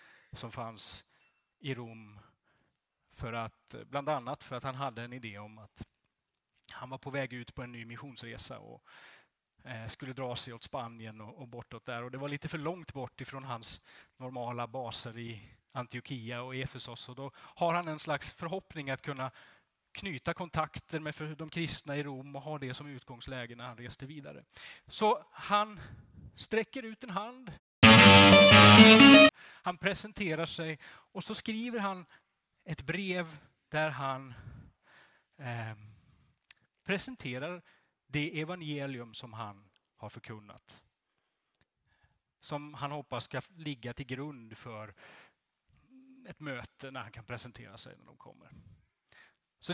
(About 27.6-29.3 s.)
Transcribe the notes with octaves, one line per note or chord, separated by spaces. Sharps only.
A2
G2
D5
G#2
A3
C#4
D#5